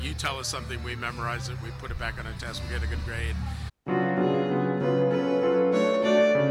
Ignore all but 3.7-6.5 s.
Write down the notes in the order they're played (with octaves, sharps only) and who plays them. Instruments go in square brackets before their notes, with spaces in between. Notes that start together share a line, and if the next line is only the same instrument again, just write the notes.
[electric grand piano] C#3 F#3 B3 D4 F4 [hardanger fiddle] F#4
[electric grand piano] C#3 F#3 B3 D4 F4 [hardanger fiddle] G#4
[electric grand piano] C#3 F#3 B3 F4
[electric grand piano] C#3 F#3 B3 F4 [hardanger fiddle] B4
[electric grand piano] F#3 C#4 F4 A4 [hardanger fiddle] B4
[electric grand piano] F#3 C#4 F4 A4
[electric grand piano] A3 D4 F#4 [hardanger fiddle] C#5
[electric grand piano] A3 D4 F#4 [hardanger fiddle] D5
[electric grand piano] C#3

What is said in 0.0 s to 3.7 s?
You tell us something, we memorize it, we put it back on a test, we get a good grade.